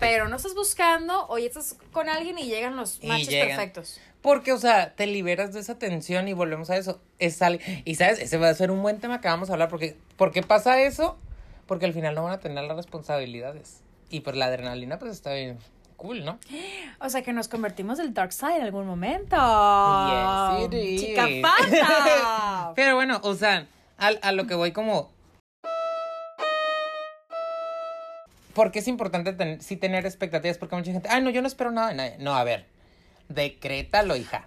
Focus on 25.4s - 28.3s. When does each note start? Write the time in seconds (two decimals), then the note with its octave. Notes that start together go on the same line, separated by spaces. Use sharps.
25.65 E5
26.39 D#5
27.32 E5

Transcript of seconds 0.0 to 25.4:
pero no estás buscando, oye, estás con alguien y llegan los matches llegan. perfectos. Porque, o sea, te liberas de esa tensión y volvemos a eso. Es sale. Y sabes, ese va a ser un buen tema que vamos a hablar. Porque, ¿Por qué pasa eso? Porque al final no van a tener las responsabilidades. Y pues la adrenalina, pues está bien cool, ¿no? O sea que nos convertimos del dark side en algún momento. Yes, it is. Chica pata. Pero bueno, o sea, al- a, lo que voy como.